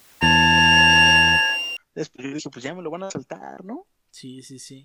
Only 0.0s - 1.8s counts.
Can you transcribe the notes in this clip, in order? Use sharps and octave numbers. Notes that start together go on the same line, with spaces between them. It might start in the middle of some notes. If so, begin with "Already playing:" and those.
E2 A5 G#6 F7